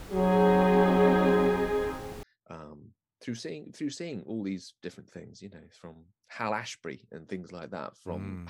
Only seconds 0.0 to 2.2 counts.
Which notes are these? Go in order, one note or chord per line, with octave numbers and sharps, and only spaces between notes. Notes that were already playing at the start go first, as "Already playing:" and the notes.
F#3 C4 D#4 G#4